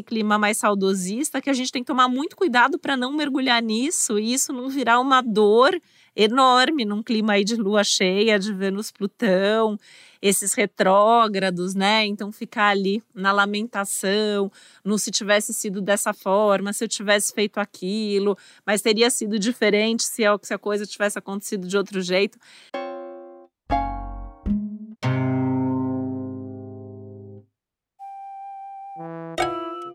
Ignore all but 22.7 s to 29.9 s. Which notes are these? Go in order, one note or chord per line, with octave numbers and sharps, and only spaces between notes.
C4 F4 C#5
F#1 D#3 C#4 F5
G#3 A3
G#2 C3
G5
E3
E4 F4 D#5 F5 F#5 G#5 E6 F#7